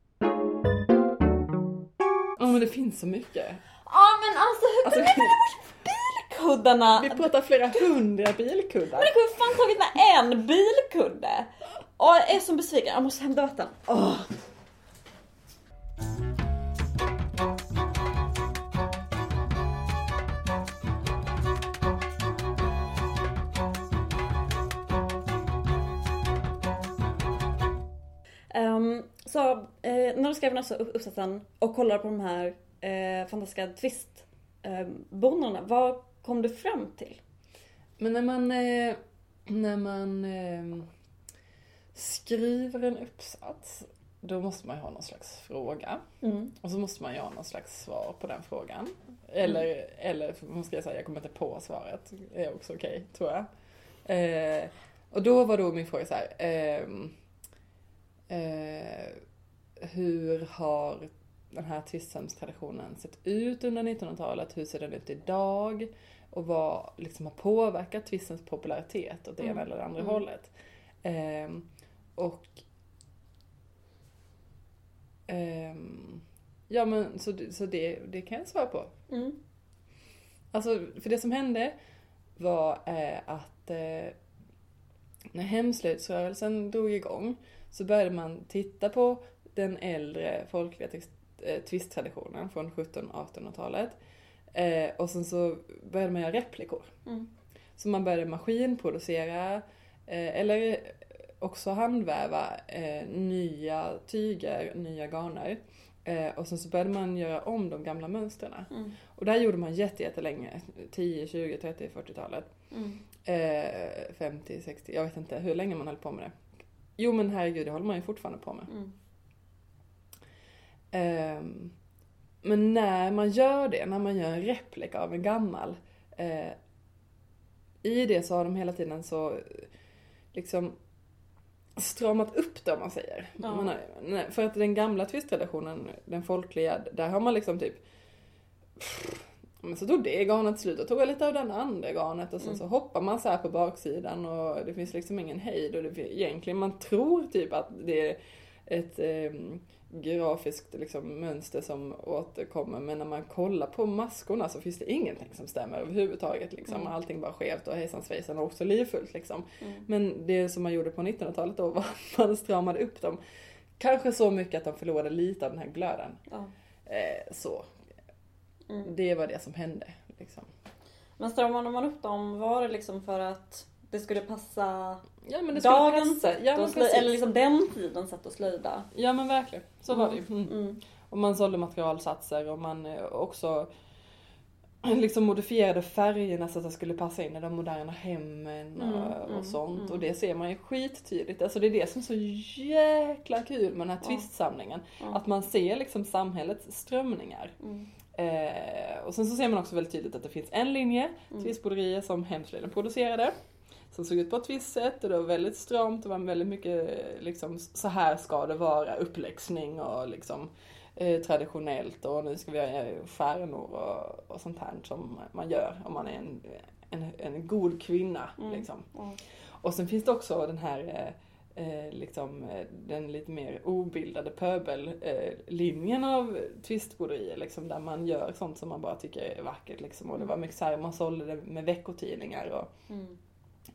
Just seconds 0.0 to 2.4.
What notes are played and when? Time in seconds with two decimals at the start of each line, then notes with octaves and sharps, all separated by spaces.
0.21 G#3 A3 D#4 F4 G#4 C#5
0.64 C#2 G2 G#3 B4 A6
0.89 A#3 B3 F4 G4 C5 F5
1.20 D#2 D#3 F#3 A3 D4 F#4
1.49 D#3 F#3
2.00 F#4 G4 G#5 C#6 D6